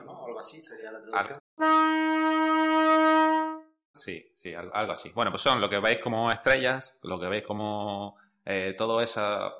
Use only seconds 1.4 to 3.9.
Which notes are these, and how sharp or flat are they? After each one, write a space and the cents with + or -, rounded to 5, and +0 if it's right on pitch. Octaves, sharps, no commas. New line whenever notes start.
D#4 +25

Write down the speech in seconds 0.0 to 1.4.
¿no? Algo así sería la traducción.